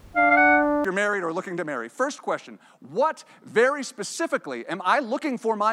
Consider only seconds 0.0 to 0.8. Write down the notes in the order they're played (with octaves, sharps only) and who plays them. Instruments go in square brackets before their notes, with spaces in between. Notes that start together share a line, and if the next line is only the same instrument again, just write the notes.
[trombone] D4 [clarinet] F5
[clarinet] F5
F#5